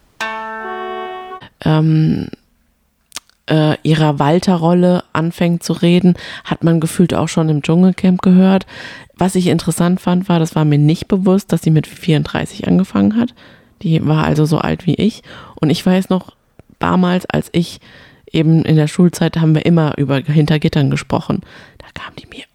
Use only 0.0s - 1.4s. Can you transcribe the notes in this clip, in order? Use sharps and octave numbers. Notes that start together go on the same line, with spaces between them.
A3
F#4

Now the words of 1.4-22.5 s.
ähm, äh, ihrer Walter-Rolle anfängt zu reden, hat man gefühlt auch schon im Dschungelcamp gehört. Was ich interessant fand, war, das war mir nicht bewusst, dass sie mit 34 angefangen hat. Die war also so alt wie ich. Und ich weiß noch, damals, als ich eben in der Schulzeit, haben wir immer über Hintergittern gesprochen. Da kam die mir